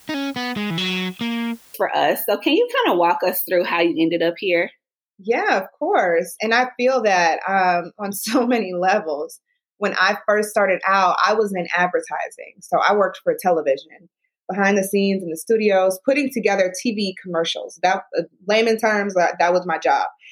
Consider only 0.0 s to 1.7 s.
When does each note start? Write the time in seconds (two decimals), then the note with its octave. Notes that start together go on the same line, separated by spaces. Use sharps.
0.09 D#4
0.14 C#4
0.36 B3
0.57 G#3
0.70 E3
0.78 F#3
1.21 A#3